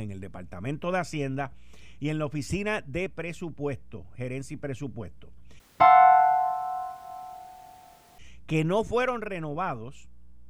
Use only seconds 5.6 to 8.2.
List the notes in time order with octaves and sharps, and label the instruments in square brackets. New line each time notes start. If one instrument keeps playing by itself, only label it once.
[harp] F5 F#5 A5 C6 E6 C#7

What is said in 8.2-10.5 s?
que no fueron renovados